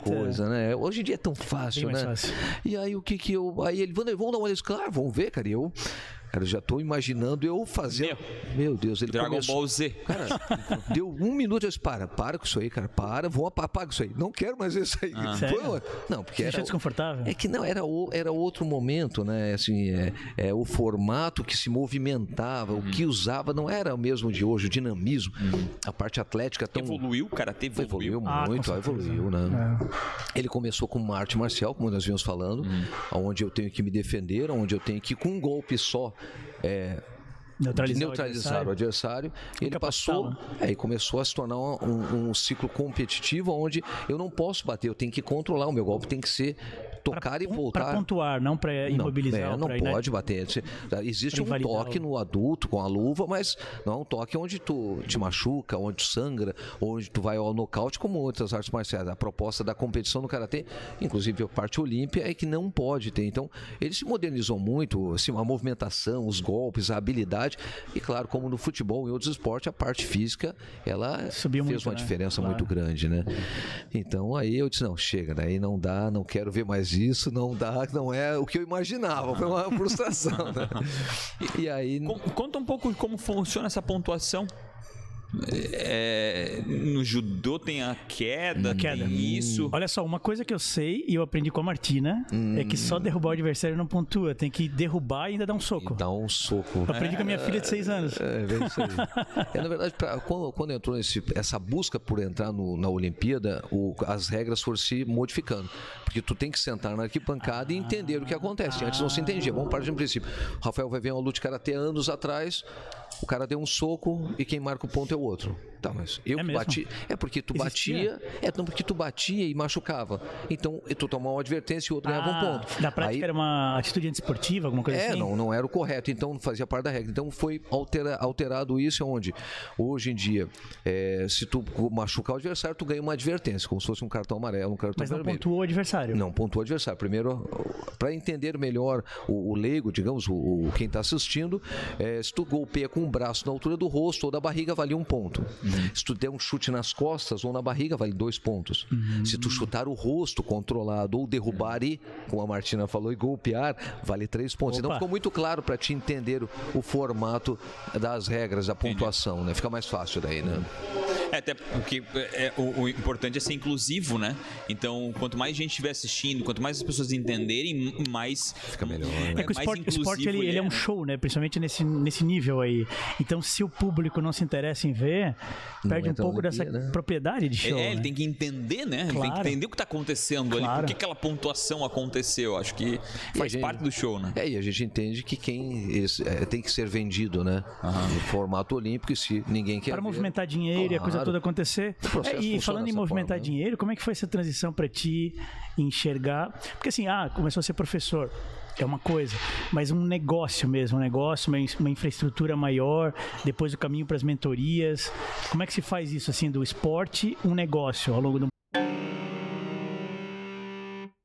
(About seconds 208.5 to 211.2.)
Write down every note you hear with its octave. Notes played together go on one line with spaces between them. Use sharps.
D#3 F#3 G3 D4 A#4 C5 F#5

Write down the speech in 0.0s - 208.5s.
coisa, né? Hoje em dia é tão fácil, né? Fácil. E aí o que que eu... Aí ele, vamos dar uma olhada, claro, vamos ver, cara, e eu... Cara, eu já tô imaginando eu fazer. Meu, Meu Deus, ele Dragon começou... Ball Z. Cara, deu um minuto eu disse, para, para com isso aí, cara, para, vou apagar isso aí. Não quero mais isso aí. Ah. Foi, não, porque Você era desconfortável. É que não era o, era outro momento, né? Assim, é, é o formato que se movimentava, o que usava não era o mesmo de hoje, o dinamismo, a parte atlética tão evoluiu, cara, teve evoluiu, evoluiu muito, ah, evoluiu, né? É. Ele começou com uma arte marcial, como nós vimos falando, hum. onde eu tenho que me defender, onde eu tenho que com um golpe só é, neutralizar, neutralizar o adversário. O adversário ele passou aí começou a se tornar um, um, ciclo competitivo onde eu não posso bater, eu tenho que controlar o meu golpe, tem que ser tocar pra, e voltar. Para pontuar, não para imobilizar. Não, é, não pode bater. Existe um toque no adulto com a luva, mas não é um toque onde tu te machuca, onde tu sangra, onde tu vai ao nocaute, como outras artes marciais. A proposta da competição no karatê, inclusive a parte olímpica, é que não pode ter. Então, ele se modernizou muito, assim, a movimentação, os golpes, a habilidade e claro, como no futebol e outros esportes, a parte física ela Subiu fez muito, uma né? diferença claro. muito grande, né? Então aí eu disse, não, chega, daí não dá, não quero ver mais isso, não dá, não é o que eu imaginava, foi uma frustração, né? E, e aí... Conta um pouco como funciona essa pontuação é, no judô tem a queda, queda. tem isso. Olha só, uma coisa que eu sei e eu aprendi com a Martina hum. é que só hum. derrubar o adversário não pontua. Tem que derrubar e ainda dar um soco. Dar um soco. Eu aprendi é, com a minha filha de seis anos. É, é isso aí. é, na verdade, pra, quando, quando entrou nesse, essa busca por entrar no, na Olimpíada, o, as regras foram se modificando. Porque tu tem que sentar na arquibancada ah, e entender o que acontece. Antes não se entendia. Vamos partir de um princípio. Rafael vai ver uma luta de karatê anos atrás o cara deu um soco e quem marca o ponto é o outro. Tá, mas eu é que bati. É porque tu Existia? batia. É não porque tu batia e machucava. Então, tu tomava uma advertência e o outro ah, ganhava um ah, ponto. Da prática Aí, era uma atitude antiesportiva, alguma coisa é, assim? É, não, não era o correto. Então fazia parte da regra. Então foi altera, alterado isso onde hoje em dia, é, se tu machucar o adversário, tu ganha uma advertência, como se fosse um cartão amarelo, um cartão Mas não vermelho. pontuou o adversário. Não pontuou o adversário. Primeiro, para entender melhor o, o leigo, digamos, o, o quem está assistindo, é, se tu golpeia com o braço na altura do rosto ou da barriga, vale um ponto. Uhum. Se tu der um chute nas costas ou na barriga, vale dois pontos. Uhum. Se tu chutar o rosto controlado ou derrubar e, como a Martina falou, e golpear, vale três pontos. Então, Opa. Então ficou muito claro para te entender o, o, formato das regras, da pontuação, né? Fica mais fácil daí, né? É, até porque é, é, o, o, importante é ser inclusivo, né? Então, quanto mais gente estiver assistindo, quanto mais as pessoas entenderem, mais. Fica melhor. Né? É que o esporte, o esporte ele, ele, é um show, né? Principalmente nesse, nesse nível aí. Então, se o público não se interessa em ver, não perde um pouco dessa né? propriedade de show. É, né? ele tem que entender, né? Claro. Ele tem que entender o que está acontecendo claro. ali, por que aquela pontuação aconteceu. Acho que faz gente, parte do show, né? É, e a gente entende que quem é, tem que ser vendido, né? Uhum. No formato olímpico, e se ninguém quer. Para movimentar dinheiro claro. e a coisa toda acontecer. É, e falando em movimentar forma, né? dinheiro, como é que foi essa transição para ti enxergar? Porque assim, ah, começou a ser professor é uma coisa, mas um negócio mesmo, um negócio, uma, uma infraestrutura maior, depois o caminho para as mentorias. Como é que se faz isso, assim, do esporte, um negócio ao longo de um